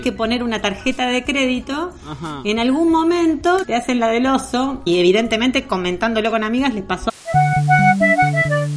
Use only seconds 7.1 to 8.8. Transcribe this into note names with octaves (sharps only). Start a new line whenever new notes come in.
E5
D3 F#5
D3
F#5
G3
D4 E5
F#5
D3
E5
D3 D5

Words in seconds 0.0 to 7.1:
que poner una tarjeta de crédito, Ajá. en algún momento te hacen la del oso y evidentemente comentándolo con amigas les pasó